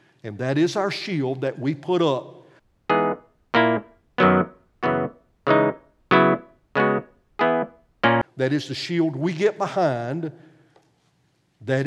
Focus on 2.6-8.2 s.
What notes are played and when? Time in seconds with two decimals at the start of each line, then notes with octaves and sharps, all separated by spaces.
2.90 E3 G#3 B3 D#4 G#4
3.54 A#2 A#3 E4
4.18 F#2 D#3 F#3 B3
4.83 F#2 C#3 E3 B3 F#4
5.47 C#3 E3 G#3 D#4
6.11 C#3 F#3 B3 E4
6.75 C#3 G#3 B3 F#4
7.39 E3 B3 E4 G#4
8.04 A#2 A#3 C#4